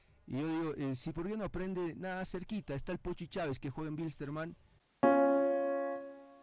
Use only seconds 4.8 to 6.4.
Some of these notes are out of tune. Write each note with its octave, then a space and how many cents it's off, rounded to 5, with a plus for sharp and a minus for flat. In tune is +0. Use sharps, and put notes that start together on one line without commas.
C#4 +0 F4 +0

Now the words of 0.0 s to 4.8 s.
Y yo digo, eh, si por qué no aprende nada cerquita, está el Pochi Chávez que juega en Bilsterman,